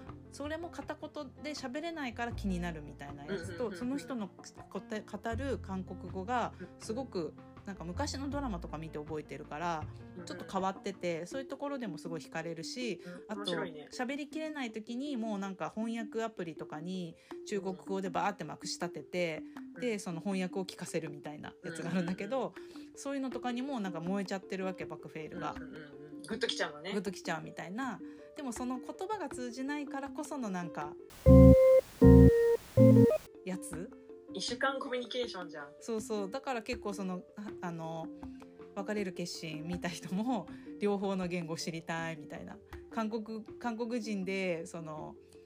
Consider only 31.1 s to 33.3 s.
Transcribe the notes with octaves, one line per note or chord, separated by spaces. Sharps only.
D2 C3 F#3 C4 C5
D2 C3 F#3 C4 A#4
A#2 A3 C4 C5
A#4
D#5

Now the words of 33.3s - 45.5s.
やつ？一週間コミュニケーションじゃん。そうそう。だから結構そのああの別れる決心見た人も両方の言語を知りたいみたいな。韓国韓国人でその